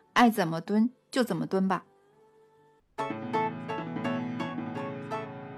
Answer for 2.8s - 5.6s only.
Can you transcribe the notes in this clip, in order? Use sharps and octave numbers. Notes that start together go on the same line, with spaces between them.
C#3 A4 E5 A5 C#6
A2
B2
E3 A4 E5 A5 C#6
A3 C#5 E5 A5
E3
B2
A2
B2 C#5 E5 A5
E3 C#5 A5 C#6
B2
A2
B2
C#3 C#5 A5 C#6
A4 E5 A5 C#6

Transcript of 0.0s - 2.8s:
爱怎么蹲就怎么蹲吧。